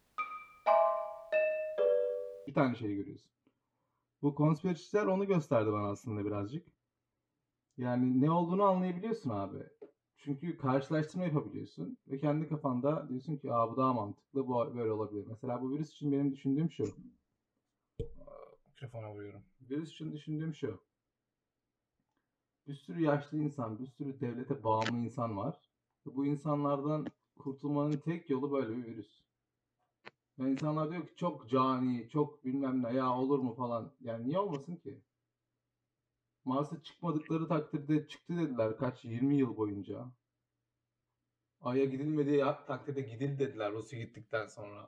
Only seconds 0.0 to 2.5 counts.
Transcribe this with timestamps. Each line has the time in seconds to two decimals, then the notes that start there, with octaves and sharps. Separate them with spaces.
0.18 D#6 D7
0.66 D#5 E5 G#5 A#5 C6 D6
1.32 D#5 E7
1.78 G#4 B4 D5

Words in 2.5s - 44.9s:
Bir tane şeyi görüyorsun. Bu konspirasyonistler onu gösterdi bana aslında birazcık. Yani ne olduğunu anlayabiliyorsun abi. Çünkü karşılaştırma yapabiliyorsun ve kendi kafanda diyorsun ki Aa, bu daha mantıklı, bu böyle olabilir. Mesela bu virüs için benim düşündüğüm şu. Mikrofona vuruyorum. Virüs için düşündüğüm şu. Bir sürü yaşlı insan, bir sürü devlete bağımlı insan var. Bu insanlardan kurtulmanın tek yolu böyle bir virüs. Ve insanlar diyor ki çok cani, çok bilmem ne ya olur mu falan. Yani niye olmasın ki? Mars'a çıkmadıkları takdirde çıktı dediler kaç 20 yıl boyunca. Ay'a gidilmediği takdirde gidil dediler Rusya gittikten sonra.